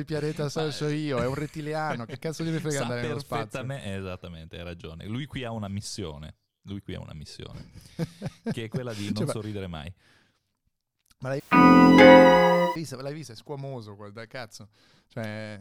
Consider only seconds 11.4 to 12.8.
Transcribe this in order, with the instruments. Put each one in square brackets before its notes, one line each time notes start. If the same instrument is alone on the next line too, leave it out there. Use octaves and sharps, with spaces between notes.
[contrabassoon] F1 [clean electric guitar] B3 [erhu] B5
[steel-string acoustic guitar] F3 [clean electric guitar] G#4 F#5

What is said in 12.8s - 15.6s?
vista? L'hai vista? È squamoso, guarda, cazzo. Cioè,